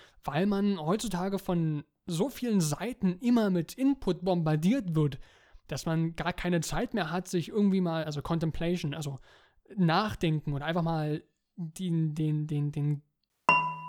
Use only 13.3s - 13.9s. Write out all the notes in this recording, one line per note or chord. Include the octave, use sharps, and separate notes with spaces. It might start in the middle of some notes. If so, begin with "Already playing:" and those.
B5